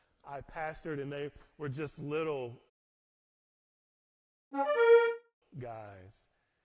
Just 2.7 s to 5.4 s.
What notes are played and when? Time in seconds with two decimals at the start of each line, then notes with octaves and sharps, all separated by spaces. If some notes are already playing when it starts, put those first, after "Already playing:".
4.54 C#4
4.65 D5
4.76 A#4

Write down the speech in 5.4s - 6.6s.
guys.